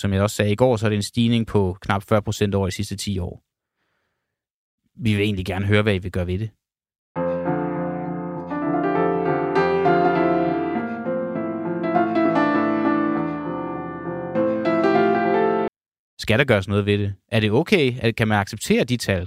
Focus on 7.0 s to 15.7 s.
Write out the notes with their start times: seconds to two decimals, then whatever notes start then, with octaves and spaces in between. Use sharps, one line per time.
7.16 F2 C4
7.45 D3 F3
7.76 F2
8.05 D3 F3
8.36 F2
8.50 D4
8.62 D3 F3 E4
8.73 F4
8.83 G4
8.95 F2 A4
9.25 D3 F3 G4
9.55 F2 G4
9.85 D3 F3 F4
10.05 F4
10.15 F2 E4
10.45 D3 F3
10.75 A2 A#3
11.05 F3 C4
11.35 A2 E4
11.65 F3
11.83 E4
11.95 A2 F4
12.15 E4
12.25 E3
12.35 D4
12.54 A2 E4
12.85 E3 D4
13.15 E2
13.45 C3 F3
13.75 E2
14.05 C3 F3
14.35 A2 C4
14.65 F3 E4
14.84 G4
14.94 A2 F4
15.15 G4
15.25 F3
15.34 A4